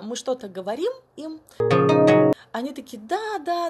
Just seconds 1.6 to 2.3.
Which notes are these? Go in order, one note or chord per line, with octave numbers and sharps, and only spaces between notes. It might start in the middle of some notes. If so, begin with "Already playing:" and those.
Already playing: A#2 G#4 A#4
C#3 F3
D#4
C#3 F#3 C#4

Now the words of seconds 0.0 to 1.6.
мы что-то говорим им,